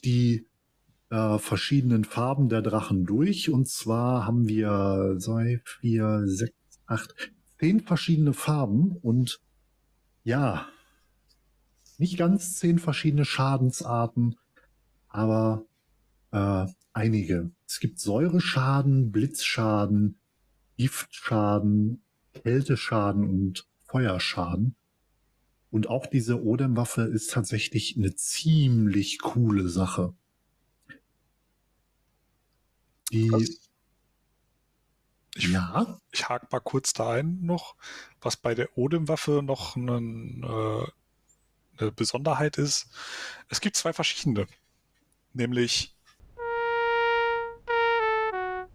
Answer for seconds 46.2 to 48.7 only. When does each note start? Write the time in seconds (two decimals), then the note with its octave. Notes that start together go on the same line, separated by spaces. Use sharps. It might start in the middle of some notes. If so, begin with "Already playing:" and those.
46.40 A#4
47.69 A#4
48.00 A4
48.32 F#4